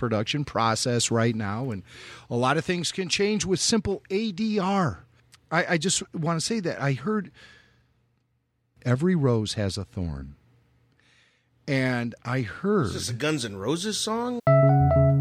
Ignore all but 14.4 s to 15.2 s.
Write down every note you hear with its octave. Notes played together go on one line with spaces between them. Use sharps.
C#3 E5
C#3
F#5
E2
E5
C#3